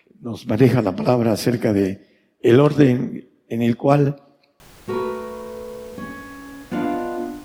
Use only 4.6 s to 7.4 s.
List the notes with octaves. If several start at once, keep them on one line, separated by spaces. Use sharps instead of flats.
A3 F#4 A#4 B4
C#4
B3 D4 F4 D5 D#5 F5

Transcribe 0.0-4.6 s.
nos maneja la palabra acerca de el orden en el cual